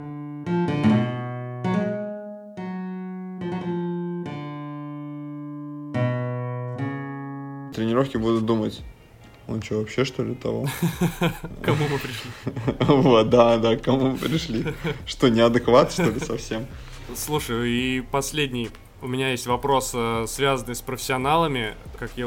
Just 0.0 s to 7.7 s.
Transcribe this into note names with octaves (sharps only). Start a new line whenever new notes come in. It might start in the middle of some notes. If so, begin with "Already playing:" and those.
Already playing: D3
F3
D3
A2
B2
F#3
G#3
F#3
F3
F#3
F3
D3
B2
C#3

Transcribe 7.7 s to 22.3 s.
тренировке, будут думать, он что, вообще что ли того? Кому мы пришли? Вот, да, да, кому мы пришли. Что, неадекват, что ли, совсем? Слушай, и последний у меня есть вопрос, э, связанный с профессионалами. Как я